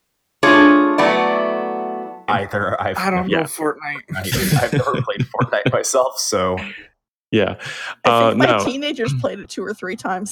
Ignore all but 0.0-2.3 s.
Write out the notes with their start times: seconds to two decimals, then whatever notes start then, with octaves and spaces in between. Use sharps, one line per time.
0.43 A3 D4 F4 G#4 C#5
0.98 F#3 A3 B3 E4 D5